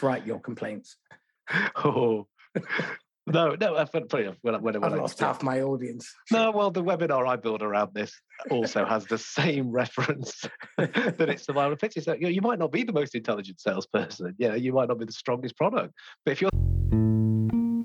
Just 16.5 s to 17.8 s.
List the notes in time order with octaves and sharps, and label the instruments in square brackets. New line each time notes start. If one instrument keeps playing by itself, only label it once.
[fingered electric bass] F1
A2
A#3